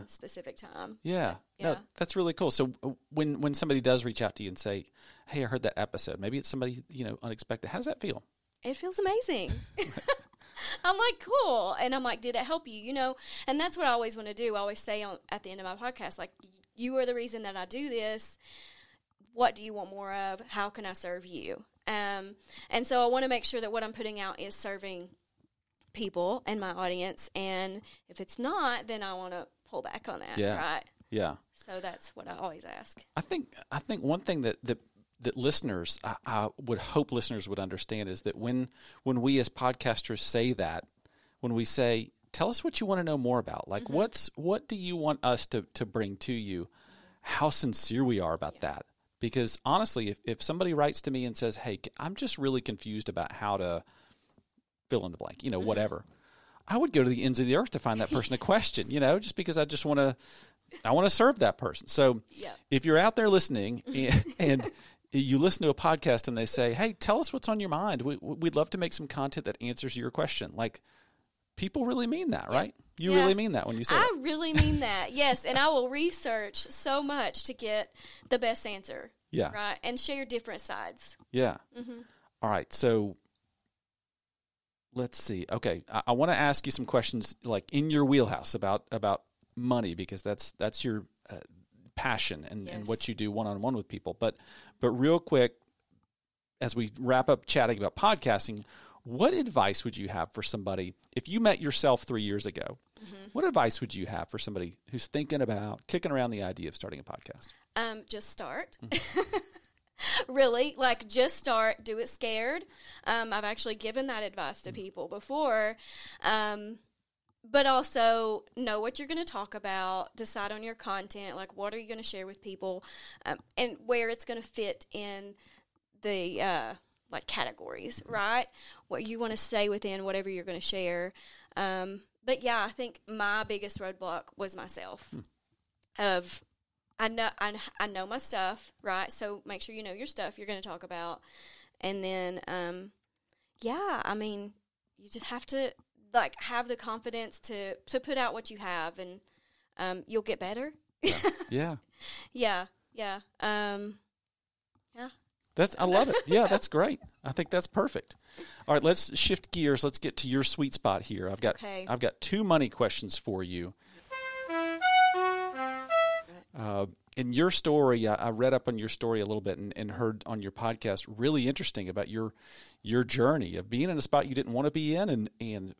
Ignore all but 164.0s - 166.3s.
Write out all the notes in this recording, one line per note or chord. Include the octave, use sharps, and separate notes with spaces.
C5
E4
F#5
F#4
C4
E5